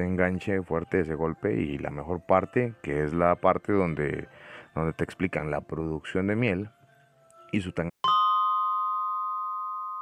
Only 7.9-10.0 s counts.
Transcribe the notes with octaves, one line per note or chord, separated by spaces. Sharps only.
C6 D#6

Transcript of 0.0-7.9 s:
enganche fuerte, ese golpe. Y la mejor parte, que es la parte donde, donde te explican la producción de miel y su tan